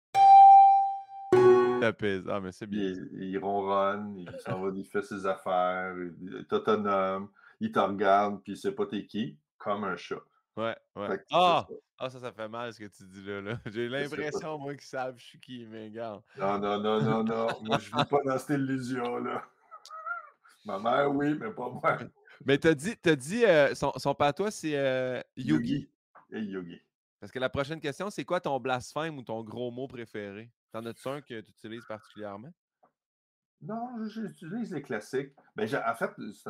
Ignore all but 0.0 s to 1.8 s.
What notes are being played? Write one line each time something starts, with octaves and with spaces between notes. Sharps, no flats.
G5
B2 F#4 G#5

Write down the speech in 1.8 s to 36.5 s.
apaisé. Ah, mais c'est bien. Il, il, ronronne, il s'en va, il fait ses affaires, il est autonome, il te regarde, puis il sait pas t'es qui, comme un chat. Ouais, ouais. Ah! Ah, ça, ça fait mal ce que tu dis là. là. J'ai l'impression, moi, qu'ils savent je suis qui, mais gars. Non, non, non, non, non. moi, je ne vis pas dans cette illusion-là. Ma mère, oui, mais pas moi. Mais t'as dit, as dit euh, son, son patois, c'est euh, Yogi. Et Yogi. Parce que la prochaine question, c'est quoi ton blasphème ou ton gros mot préféré? T'en as-tu un que tu utilises particulièrement? Non, j'utilise les classiques. Ben, en fait, c'est